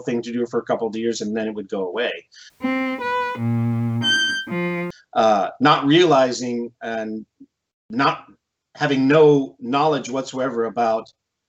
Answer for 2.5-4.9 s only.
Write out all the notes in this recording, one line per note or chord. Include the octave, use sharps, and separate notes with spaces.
C4
B4
A#2
G6
F3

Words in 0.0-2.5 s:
thing to do for a couple of years, and then it would go away.